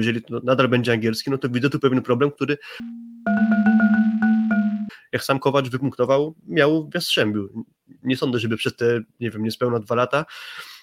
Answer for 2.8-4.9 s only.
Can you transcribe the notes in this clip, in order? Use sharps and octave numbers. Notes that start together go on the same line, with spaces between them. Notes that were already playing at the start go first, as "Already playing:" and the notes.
Already playing: A#3
G#3
A3
G#3
A3
G#3
A3
A3
G#3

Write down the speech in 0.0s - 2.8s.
Jeżeli to nadal będzie angielski, no to widzę tu pewien problem, który,